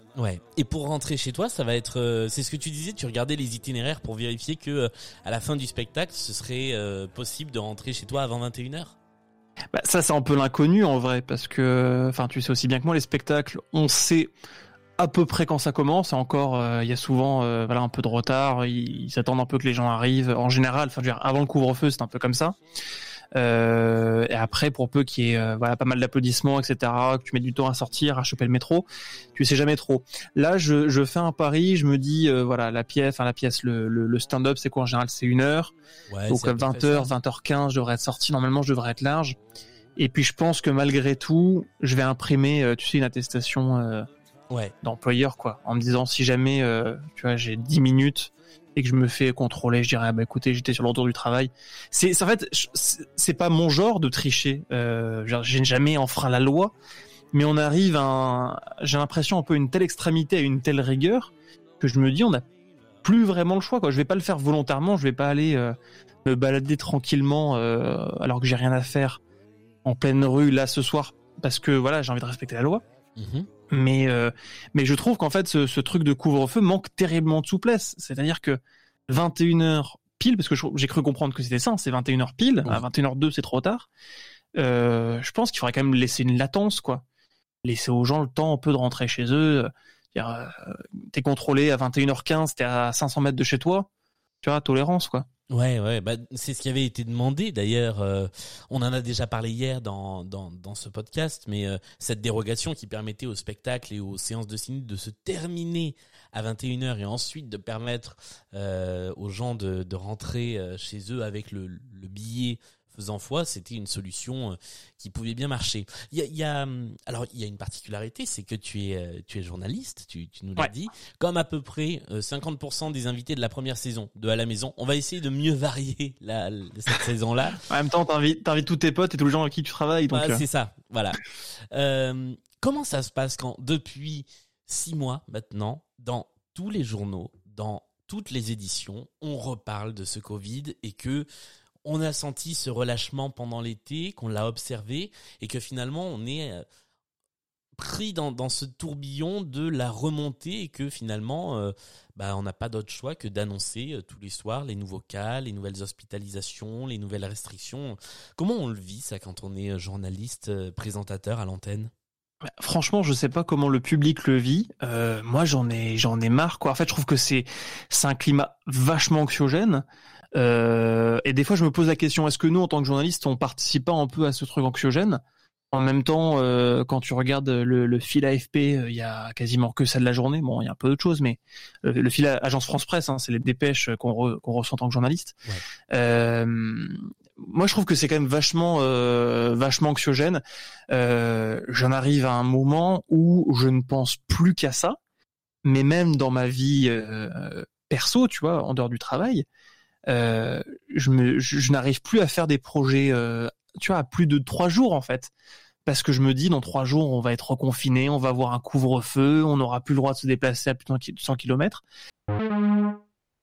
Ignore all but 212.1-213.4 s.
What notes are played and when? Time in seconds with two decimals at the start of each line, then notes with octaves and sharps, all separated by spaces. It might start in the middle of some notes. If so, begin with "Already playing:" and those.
212.28 G#2
212.39 A3
212.50 G#3